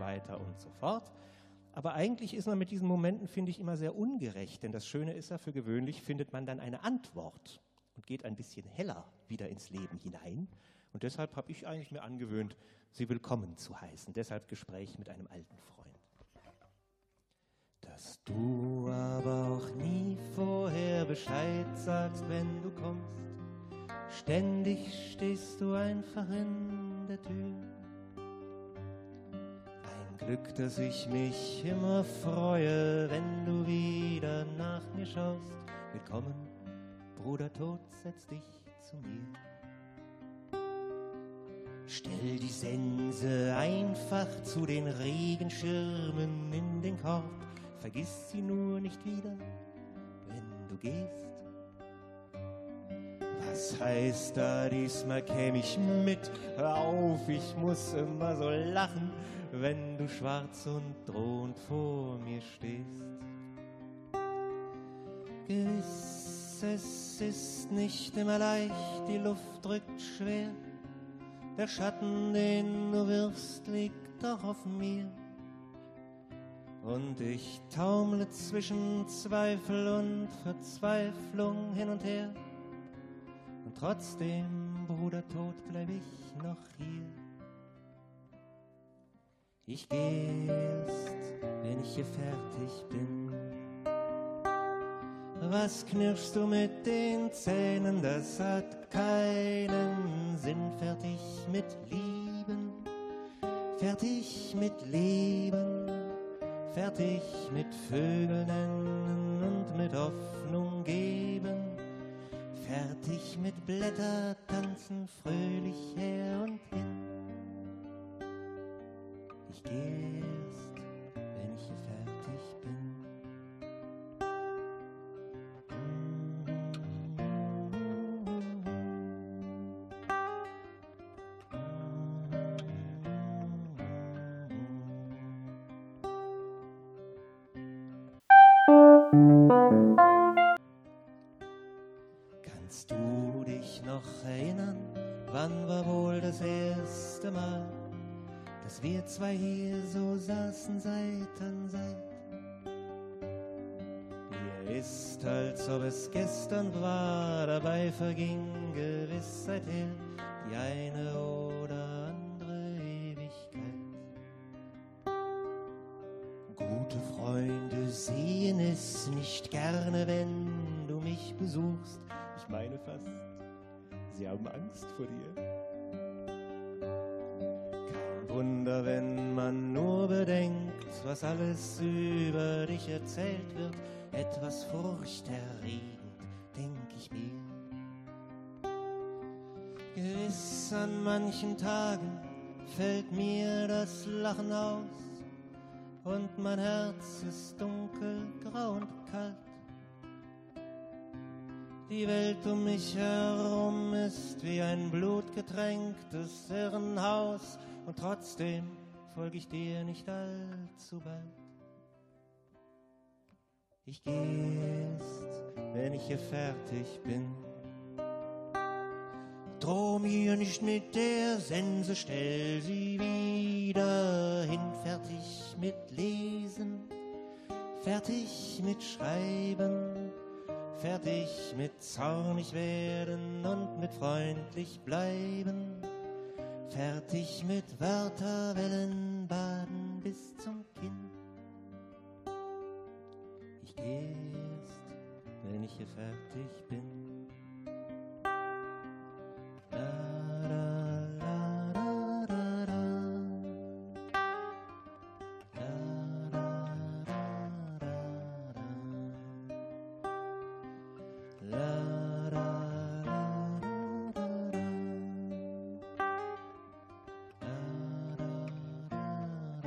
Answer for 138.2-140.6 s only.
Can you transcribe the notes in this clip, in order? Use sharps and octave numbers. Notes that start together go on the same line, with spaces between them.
G5
D4
D3
D3
B3
A2
F4
F5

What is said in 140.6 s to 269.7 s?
Es gestern war, dabei verging gewiss seither die eine oder andere Ewigkeit. Gute Freunde sehen es nicht gerne, wenn du mich besuchst. Ich meine fast, sie haben Angst vor dir. Wunder, wenn man nur bedenkt, was alles über dich erzählt wird, etwas furchterregend, denk ich mir. Gewiss an manchen Tagen fällt mir das Lachen aus und mein Herz ist dunkel, grau und kalt. Die Welt um mich herum ist wie ein blutgetränktes Irrenhaus und trotzdem folge ich dir nicht allzu bald. Ich geh erst, wenn ich hier fertig bin. Droh mir nicht mit der Sense, stell sie wieder hin. Fertig mit Lesen, fertig mit Schreiben, fertig mit zornig werden und mit freundlich bleiben. Fertig mit Wörterwellen baden bis zum Geh erst, wenn ich hier fertig bin.